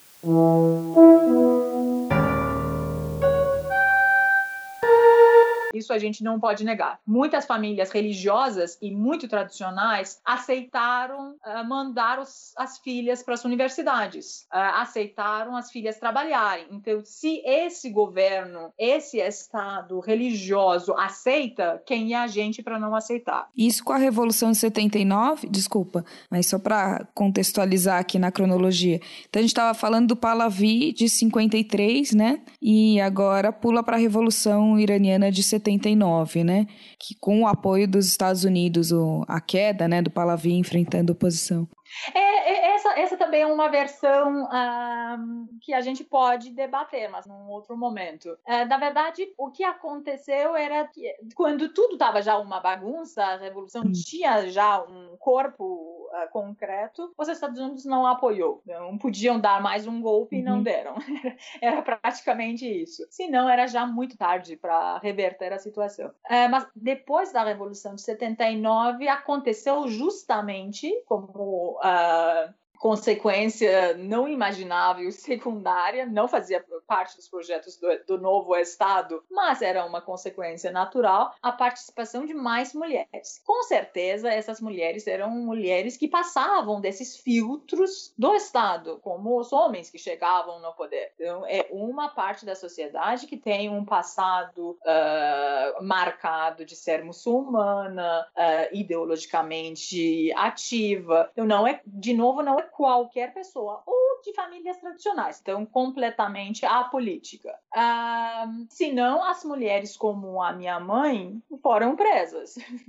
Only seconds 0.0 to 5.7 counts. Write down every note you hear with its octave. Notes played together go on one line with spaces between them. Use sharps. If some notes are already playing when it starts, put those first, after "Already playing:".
E3
E4
B3
D#1 G#3 D5 F5 B5
C#5 F#5
G5
A#4 A5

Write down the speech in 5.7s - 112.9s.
Isso a gente não pode negar. Muitas famílias religiosas e muito tradicionais aceitaram mandar os, as filhas para as universidades, uh, aceitaram as filhas trabalharem. Então, se esse governo, esse Estado religioso aceita, quem é a gente para não aceitar? Isso com a Revolução de 79, desculpa, mas só para contextualizar aqui na cronologia. Então a gente estava falando do Pahlavi de 53, né? E agora pula para a Revolução Iraniana de 79, né? Que com o apoio dos Estados Unidos, a queda, né, do Pahlavi enfrentando a oposição. É, é, essa, essa também é uma versão que a gente pode debater, mas num outro momento. Uh, na verdade, o que aconteceu era que quando tudo estava já uma bagunça, a revolução hum. tinha já um corpo uh, concreto, os Estados Unidos não apoiou. Não podiam dar mais um golpe uhum. e não uhum. deram. era praticamente isso. Se não, era já muito tarde para reverter a situação. Uh, mas depois da Revolução de 79, aconteceu justamente como uh, consequência não imaginável, secundária, não fazia parte dos projetos do, do novo Estado, mas era uma consequência natural, a participação de mais mulheres. Com certeza, essas mulheres eram mulheres que passavam desses filtros do Estado, como os homens que chegavam no poder. Então, é uma parte da sociedade que tem um passado uh, marcado de ser muçulmana, uh, ideologicamente ativa. Então, não é, de novo, não é qualquer pessoa, ou de famílias tradicionais, então completamente apolítica. Uh, senão, as mulheres como a minha mãe foram presas,